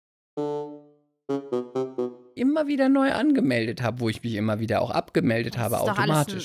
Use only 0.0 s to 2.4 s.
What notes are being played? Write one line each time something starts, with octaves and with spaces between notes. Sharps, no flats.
D3
C#3
B2
C3
B2